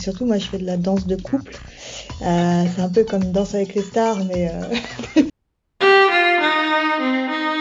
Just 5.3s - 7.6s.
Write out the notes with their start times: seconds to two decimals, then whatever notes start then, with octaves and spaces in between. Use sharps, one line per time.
5.81 G4
6.10 F4
6.40 D#4
7.01 C4
7.30 D#4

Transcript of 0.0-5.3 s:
surtout, moi, je fais de la danse de couple. c'est un peu comme danse avec les stars, mais